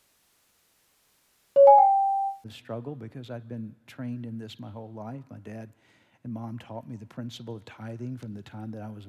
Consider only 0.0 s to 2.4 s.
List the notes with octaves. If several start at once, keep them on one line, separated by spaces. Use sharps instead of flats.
C#5
G#5
G5